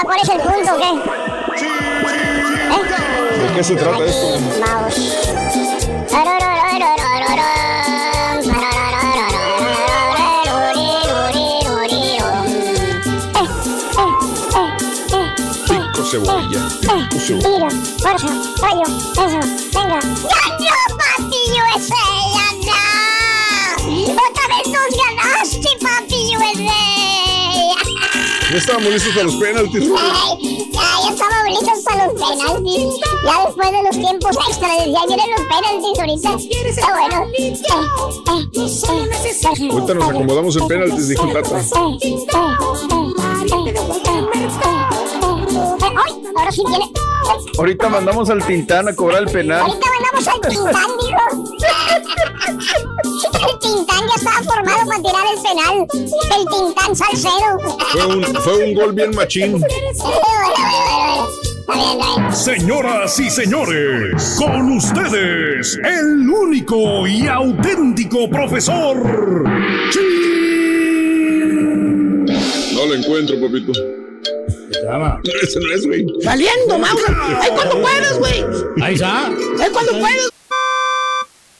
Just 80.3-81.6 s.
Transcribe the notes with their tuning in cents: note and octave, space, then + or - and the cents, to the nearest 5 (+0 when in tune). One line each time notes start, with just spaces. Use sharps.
C5 -25 D6 +0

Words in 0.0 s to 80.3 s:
¿cuál es el punto, qué? ¿Eh? ¿De qué se trata esto? Mouse. Pico cebolla. Eh, cebolla. Tiro, fuerza, rayo, eso, venga. ¡Ganó, ¿No estábamos listos para los penaltis? Ay, ya, ya estábamos listos para los penaltis. Ya después de los tiempos extras, ya vienen los penaltis ahorita. Está bueno. Eh, eh, eh, eh. Ahorita nos acomodamos en penaltis, dijo el Tata. ¡Ay! Ahora sí tiene. Ahorita mandamos al Tintán a cobrar el penal. Ahorita mandamos al Tintán, dijo. Ya estaba formado para tirar el penal. El Tintán Salcedo. Fue un, fue un gol bien machín. Señoras y señores, con ustedes, el único y auténtico profesor. No lo encuentro, papito. Ese no es, güey. Valiendo, Mauser. Ay, cuando puedas, güey. Ahí está. Ay, cuando puedas,